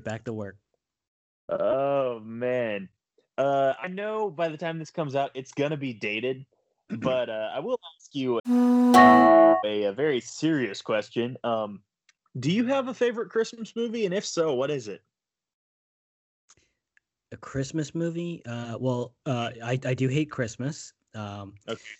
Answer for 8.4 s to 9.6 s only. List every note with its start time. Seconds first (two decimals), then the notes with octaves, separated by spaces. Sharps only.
8.46 B3
8.94 A2 E3 F#5 C#6 A#6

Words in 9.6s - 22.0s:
a, a very serious question. Um, do you have a favorite Christmas movie, and if so, what is it? A Christmas movie. Uh, well, uh, I I do hate Christmas. Um, Okay,